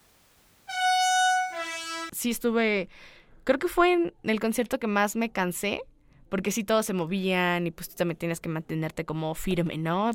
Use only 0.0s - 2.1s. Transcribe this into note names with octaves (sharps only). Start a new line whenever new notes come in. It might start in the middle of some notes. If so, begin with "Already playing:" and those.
F#5
E4